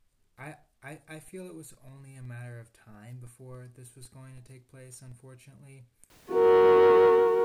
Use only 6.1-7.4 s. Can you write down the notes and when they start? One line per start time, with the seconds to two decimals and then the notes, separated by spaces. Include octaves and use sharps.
6.32 F#4 A#4